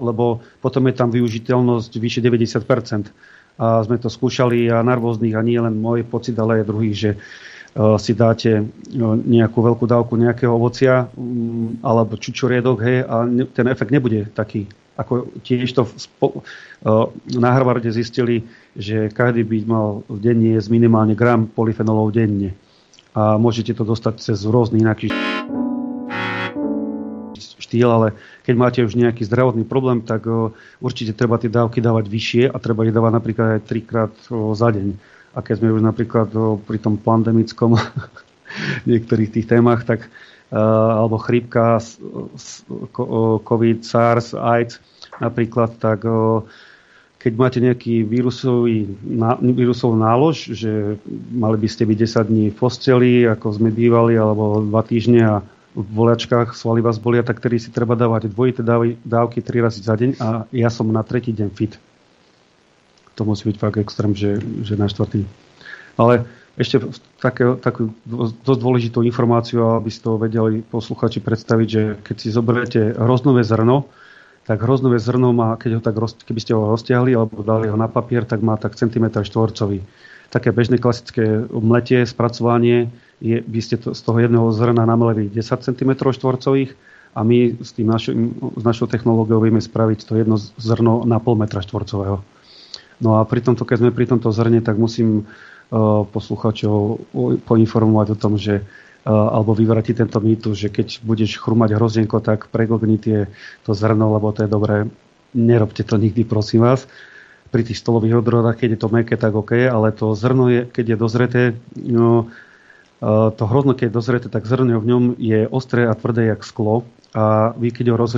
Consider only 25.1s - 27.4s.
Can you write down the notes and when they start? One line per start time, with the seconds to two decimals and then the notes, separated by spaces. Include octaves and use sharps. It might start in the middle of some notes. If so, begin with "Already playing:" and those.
Already playing: G#3 B3 C#4 D4 F4 A4 C#5
25.49 C#4
25.54 B3 D4
26.08 A2 F#3 C#4 F#4
26.56 D4
26.62 A3 C#4